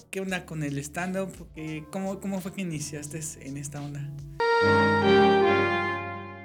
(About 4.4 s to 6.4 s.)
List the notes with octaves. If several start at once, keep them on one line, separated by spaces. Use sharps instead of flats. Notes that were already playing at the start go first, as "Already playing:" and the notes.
Already playing: A#4 A#5
G2 D#3 G#3 C#4
C#3 F3 G#3 C#4 G4 G5
G2 G3 C#4 F4 F5